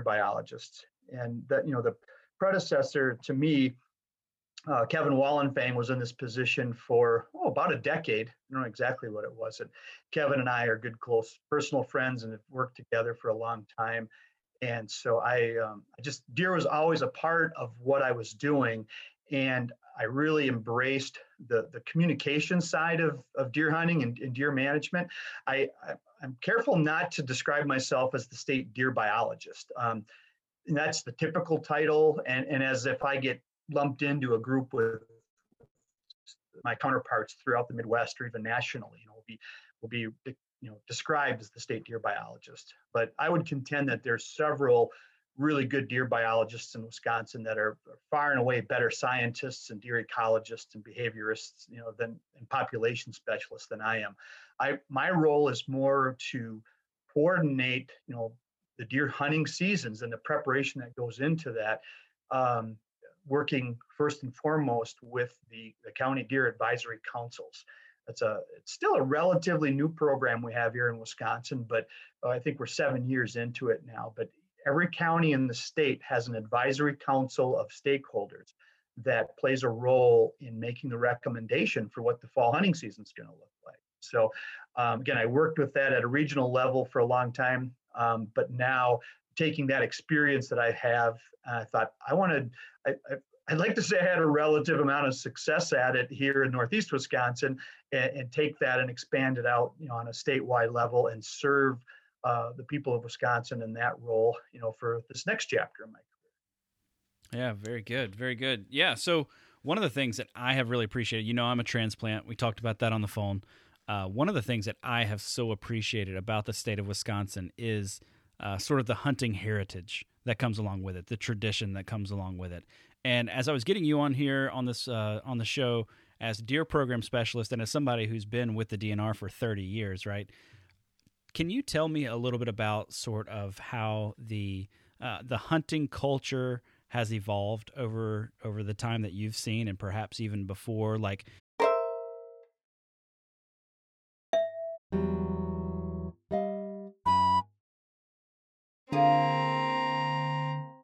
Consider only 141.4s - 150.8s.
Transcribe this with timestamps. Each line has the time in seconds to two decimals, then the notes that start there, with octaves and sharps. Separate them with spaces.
141.60 A#4 C5 E5
144.33 E5
144.92 E2 F#3 G3
146.31 G3 D#5 F5
147.06 F#2 G#5 B5
148.92 D3 A#3 C4 F4 G#4 A#5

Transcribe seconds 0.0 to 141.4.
biologists and that you know the predecessor to me uh, Kevin Wallenfang was in this position for oh, about a decade. I don't know exactly what it was. And Kevin and I are good, close personal friends and have worked together for a long time. And so I, um, I just deer was always a part of what I was doing, and I really embraced the, the communication side of, of deer hunting and, and deer management. I, I, am careful not to describe myself as the state deer biologist. Um, that's the typical title, and, and as if I get lumped into a group with my counterparts throughout the Midwest or even nationally, you know, will be will be you know described as the state deer biologist. But I would contend that there's several really good deer biologists in Wisconsin that are far and away better scientists and deer ecologists and behaviorists, you know, than and population specialists than I am. I my role is more to coordinate, you know, the deer hunting seasons and the preparation that goes into that. Um, working first and foremost with the, the county deer advisory councils. It's a it's still a relatively new program we have here in Wisconsin, but uh, I think we're seven years into it now. But every county in the state has an advisory council of stakeholders that plays a role in making the recommendation for what the fall hunting season is going to look like. So, um, again, I worked with that at a regional level for a long time, um, but now taking that experience that I have, I thought I wanted, I, I, I'd like to say I had a relative amount of success at it here in Northeast Wisconsin, and, and take that and expand it out, you know, on a statewide level and serve uh, the people of Wisconsin in that role, you know, for this next chapter in my career. Yeah, very good, very good. Yeah, so one of the things that I have really appreciated, you know, I'm a transplant. We talked about that on the phone. Uh, one of the things that I have so appreciated about the state of Wisconsin is uh, sort of the hunting heritage that comes along with it, the tradition that comes along with it. And as I was getting you on here on this uh, on the show as deer program specialist and as somebody who's been with the DNR for 30 years, right? Can you tell me a little bit about sort of how the uh, the hunting culture has evolved over over the time that you've seen and perhaps even before? Like